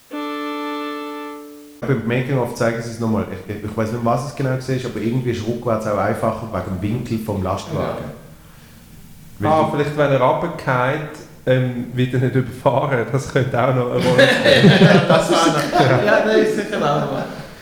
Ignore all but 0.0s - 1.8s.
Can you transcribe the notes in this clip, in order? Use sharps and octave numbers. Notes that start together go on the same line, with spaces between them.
D4 A4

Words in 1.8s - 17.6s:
beim Making-of zeigen sie es nochmal. Ich, ich, ich weiß nicht, was es genau war, aber irgendwie ist rückwärts auch einfacher wegen dem Winkel vom Lastwagen. Weil Ah, vielleicht wenn er runtergeht, ähm, wieder nicht überfahren. Das könnte auch noch eine Rolle spielen. das ist Ja, nein, ist sicher auch.